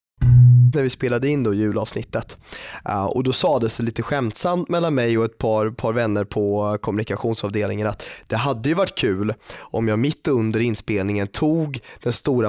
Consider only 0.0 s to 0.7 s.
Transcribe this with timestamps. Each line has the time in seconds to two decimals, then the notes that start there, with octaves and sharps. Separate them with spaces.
0.21 B2